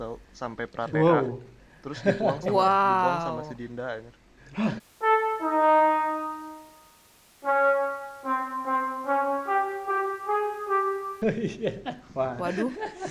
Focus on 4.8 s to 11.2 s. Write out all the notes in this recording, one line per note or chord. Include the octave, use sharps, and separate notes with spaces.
A4
D#4
C#4
C4
C4
C#4
G4
G4
G#4
G4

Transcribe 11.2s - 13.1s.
Wah. Waduh.